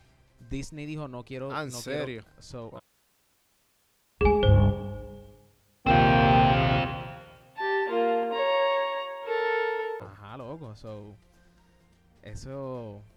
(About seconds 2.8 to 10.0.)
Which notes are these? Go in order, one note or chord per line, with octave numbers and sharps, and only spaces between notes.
D2 G#3 G#4 G#5
G1 C#2 C5
A#1 D#2 C3 A#3 C4 F4 G5
G4 A5
A#3 F4
C#5 A#5
A4 A#4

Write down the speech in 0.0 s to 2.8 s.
Disney dijo no quiero Ah, ¿en no serio? quiero- so, Wow.